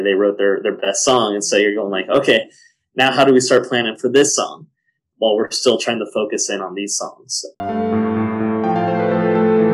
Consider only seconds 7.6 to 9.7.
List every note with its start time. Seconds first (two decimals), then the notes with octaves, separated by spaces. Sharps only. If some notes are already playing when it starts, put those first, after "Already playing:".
Already playing: G2 F5
7.69 A3
7.92 A2
8.17 A2
8.40 A2
8.64 F3 G5
8.76 F5
8.88 A3 C5
8.99 B4
9.11 F3 A4
9.35 A3 A4
9.59 E3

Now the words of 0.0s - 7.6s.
they wrote their, their best song. And so you're going like, okay, now how do we start planning for this song? While we're still trying to focus in on these songs.